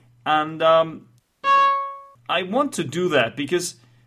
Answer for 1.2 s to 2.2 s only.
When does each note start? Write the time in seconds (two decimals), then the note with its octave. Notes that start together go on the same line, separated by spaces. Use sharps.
1.45 C#5